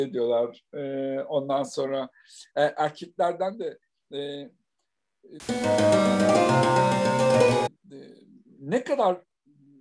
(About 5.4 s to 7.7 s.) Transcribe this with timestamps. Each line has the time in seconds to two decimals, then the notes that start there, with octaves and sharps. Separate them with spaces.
5.49 B3
5.64 G#2
5.78 G#2
5.92 G3
6.05 B3
6.20 G#2
6.29 G4
6.35 C4 F4
6.49 C3
6.63 C3
6.76 G3
6.92 C4
7.05 C3
7.19 C4 G4
7.30 B4
7.34 B2
7.40 B4
7.48 B2 G#4